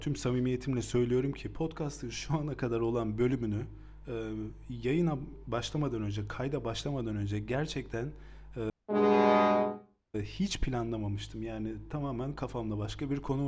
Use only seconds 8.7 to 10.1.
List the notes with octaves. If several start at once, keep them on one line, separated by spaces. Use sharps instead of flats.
G2 B2 G#3